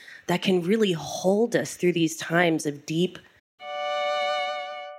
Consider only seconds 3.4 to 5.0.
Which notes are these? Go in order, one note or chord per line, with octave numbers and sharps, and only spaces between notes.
D5 F#5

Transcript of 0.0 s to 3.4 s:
that can really hold us through these times of deep